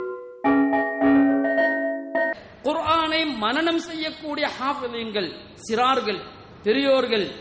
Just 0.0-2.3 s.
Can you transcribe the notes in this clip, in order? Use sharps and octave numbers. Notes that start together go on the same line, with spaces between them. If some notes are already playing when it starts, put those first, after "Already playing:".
Already playing: F#4 B4
C#4 G#4 B4 E5 G#5
E5 G#5
C#4 G#4 B4 E5
C#5
C#5
E5
E4 C#5 E5
E4 C#5 E5